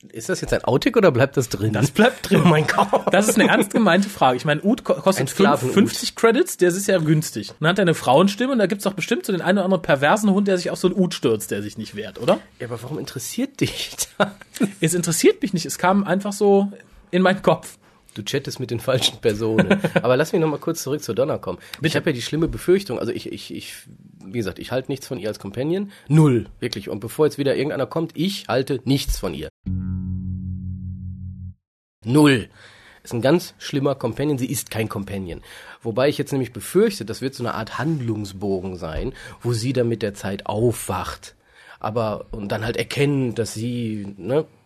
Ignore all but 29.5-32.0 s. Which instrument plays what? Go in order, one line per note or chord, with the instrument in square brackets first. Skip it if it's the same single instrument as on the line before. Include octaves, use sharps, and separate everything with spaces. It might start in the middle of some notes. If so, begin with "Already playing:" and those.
[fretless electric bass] F1 F#2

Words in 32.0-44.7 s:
Null. Ist ein ganz schlimmer Companion. Sie ist kein Companion. Wobei ich jetzt nämlich befürchte, das wird so eine Art Handlungsbogen sein, wo sie dann mit der Zeit aufwacht. Aber, und dann halt erkennen, dass sie, ne,